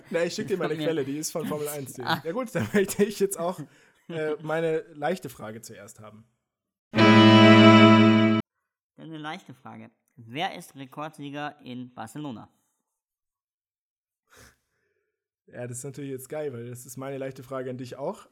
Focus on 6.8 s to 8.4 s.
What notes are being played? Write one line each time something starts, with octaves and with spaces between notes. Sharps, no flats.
A2 G#3 E4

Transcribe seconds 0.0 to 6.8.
Na, ich schicke dir mal eine Von mir. Quelle, die ist von Formel 1. Ja gut, dann möchte ich jetzt auch äh, meine leichte Frage zuerst haben.